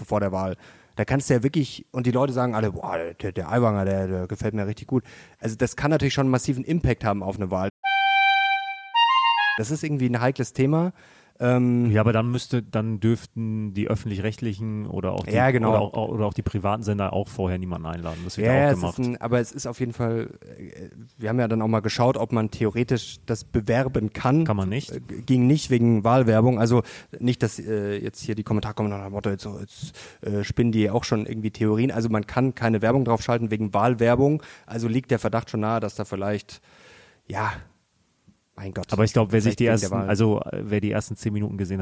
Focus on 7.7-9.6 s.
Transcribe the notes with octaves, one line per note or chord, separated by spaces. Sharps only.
G5
A#5
C6
A#5
G#5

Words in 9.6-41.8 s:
Das ist irgendwie ein heikles Thema. Ähm, Ja, aber dann müsste, dann dürften die öffentlich-rechtlichen oder auch die, Ja, genau. oder, auch, oder auch die privaten Sender auch vorher niemanden einladen. Das wird Ja, auch es gemacht. ist ein, aber es ist auf jeden Fall, äh, wir haben ja dann auch mal geschaut, ob man theoretisch das bewerben kann. Kann man nicht. Äh, Ging nicht wegen Wahlwerbung. Also nicht, dass äh, jetzt hier die Kommentare kommen nach dem Motto, jetzt, so, jetzt äh, spinnen die auch schon irgendwie Theorien. Also man kann keine Werbung draufschalten wegen Wahlwerbung. Also liegt der Verdacht schon nahe, dass da vielleicht, ja, mein Gott. aber ich glaube, wer sich die ersten, also äh, wer die ersten zehn Minuten gesehen